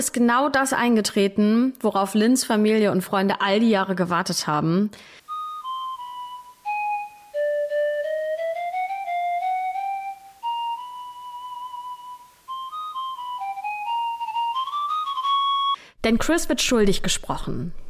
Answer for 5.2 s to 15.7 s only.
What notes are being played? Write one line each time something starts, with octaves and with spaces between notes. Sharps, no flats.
D#6
C6
B5
G#5
D5
D5
D#5
E5
F5
F#5
G5
F5
F#5
G5
A#5
B5
C6
D#6
C6
B5
G5
G5
G#5
A#5
A#5
A5
A#5
C6
C#6
D6
D#6
C#6
C6
C#6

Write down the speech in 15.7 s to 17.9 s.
Denn Chris wird schuldig gesprochen.